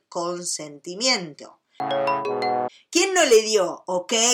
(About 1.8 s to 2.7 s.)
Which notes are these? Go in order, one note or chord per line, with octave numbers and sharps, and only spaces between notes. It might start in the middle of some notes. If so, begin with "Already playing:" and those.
Already playing: A2 C#3 F#5
C#5
B5
G#2 B2 G#4
F#5